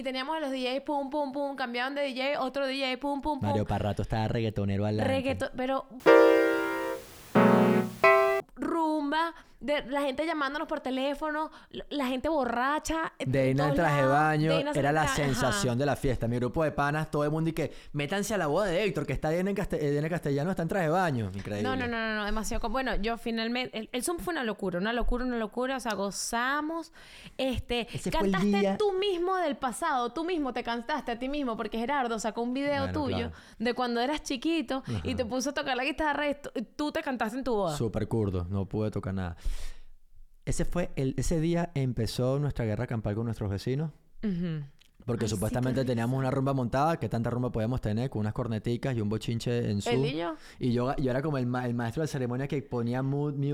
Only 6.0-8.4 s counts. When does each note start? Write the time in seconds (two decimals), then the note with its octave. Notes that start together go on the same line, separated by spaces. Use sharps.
6.06 E4 G4 A#4 C5 D5
7.35 B2 F#3 G#3 A3
8.04 G4 E5 C6 B6 C#7 D#7